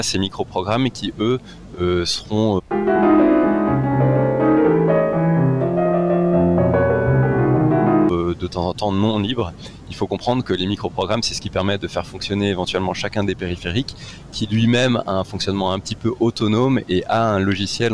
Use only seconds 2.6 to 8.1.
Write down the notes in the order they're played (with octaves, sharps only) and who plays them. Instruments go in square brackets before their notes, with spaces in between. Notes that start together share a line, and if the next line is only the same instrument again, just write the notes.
[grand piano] G#3 [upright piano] F4 G4
[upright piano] E4 F#4
[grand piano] G#3
[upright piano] D#4 F4
[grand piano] C4 [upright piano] D4 E4
[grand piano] G#3
[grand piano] C2 [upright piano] C#4
[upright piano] C#4
[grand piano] C3
[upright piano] C4 D4
[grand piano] A3 [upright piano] C#4
[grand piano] A3 [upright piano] C#4 D#4
[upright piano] A#4
[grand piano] E3 [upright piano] G4 A4
[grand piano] A3 [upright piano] C#5 D#5
[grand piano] E3
C3
[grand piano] F3 [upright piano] D5 E5
[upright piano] D#5 F5
[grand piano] F3
[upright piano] D5 E5
[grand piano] F3 [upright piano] D5 E5
[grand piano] F2 [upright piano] D5 E5
[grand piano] B2 [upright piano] C#5 D#5
[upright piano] B4 C#5
[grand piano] G3
[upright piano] A4 B4
[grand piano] C2
[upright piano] G4 A4
[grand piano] B2 [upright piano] F#4
[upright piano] D#4 F4
[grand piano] D#3 [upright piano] D#4 F4
[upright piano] E4 F#4
[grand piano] G#3
[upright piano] D#4 F4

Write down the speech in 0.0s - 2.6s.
ces micro-programmes qui, eux, seront